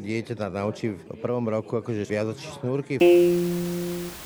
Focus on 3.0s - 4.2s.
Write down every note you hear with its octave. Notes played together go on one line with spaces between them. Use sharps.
F3